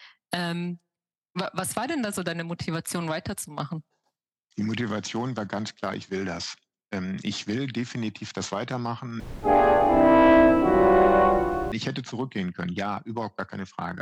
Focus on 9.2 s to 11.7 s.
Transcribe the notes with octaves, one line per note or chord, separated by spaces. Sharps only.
A3 B3 D4 F4 G4 G#4
D#3 C4 D4 E4
E3 F#3 G3 D4 F4 F#4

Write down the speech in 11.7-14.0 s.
Ich hätte zurückgehen können, ja, überhaupt gar keine Frage.